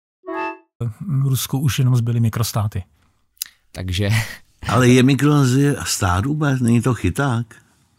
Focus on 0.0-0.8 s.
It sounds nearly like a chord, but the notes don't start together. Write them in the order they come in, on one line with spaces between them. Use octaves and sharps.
F#4 E4 G#4 A5